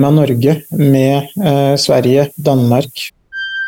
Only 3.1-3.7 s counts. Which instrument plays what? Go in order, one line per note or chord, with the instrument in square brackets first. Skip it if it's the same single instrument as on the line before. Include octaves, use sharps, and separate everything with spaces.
[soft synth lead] G6